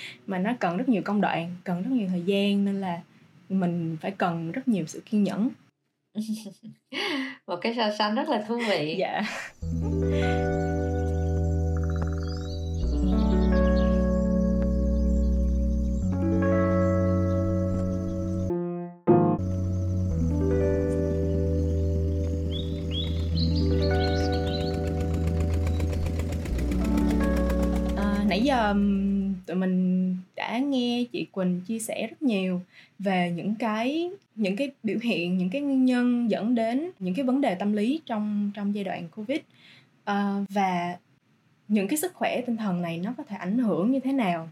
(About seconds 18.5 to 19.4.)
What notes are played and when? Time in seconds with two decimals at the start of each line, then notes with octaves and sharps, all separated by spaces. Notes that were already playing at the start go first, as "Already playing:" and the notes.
Already playing: F3
19.07 G#2 D#3 F3 A#3 F4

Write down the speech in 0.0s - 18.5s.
mà nó cần rất nhiều công đoạn cần rất nhiều thời gian nên là mình phải cần rất nhiều sự kiên nhẫn. Một cái so sánh rất là thú vị. Dạ